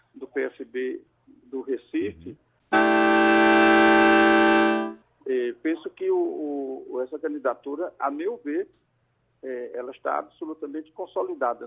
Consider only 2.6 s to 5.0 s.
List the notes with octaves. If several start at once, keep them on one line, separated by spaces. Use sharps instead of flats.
A3 D4 E4 G4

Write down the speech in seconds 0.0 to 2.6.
do PSB do Recife,